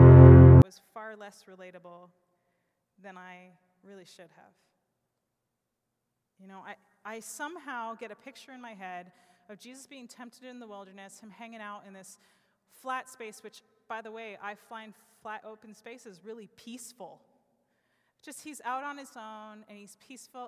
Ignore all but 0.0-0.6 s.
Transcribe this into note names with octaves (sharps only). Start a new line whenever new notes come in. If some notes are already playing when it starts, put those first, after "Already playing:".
Already playing: F2 C3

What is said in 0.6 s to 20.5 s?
was far less relatable than I really should have. You know, I, I somehow get a picture in my head of Jesus being tempted in the wilderness, him hanging out in this flat space, which, by the way, I find flat open spaces really peaceful. Just he's out on his own and he's peaceful.